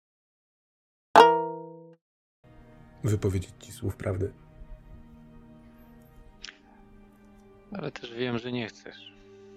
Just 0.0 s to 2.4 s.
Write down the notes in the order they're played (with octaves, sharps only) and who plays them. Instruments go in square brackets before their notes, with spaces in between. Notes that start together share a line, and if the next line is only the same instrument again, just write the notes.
[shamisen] E3 A4 A#4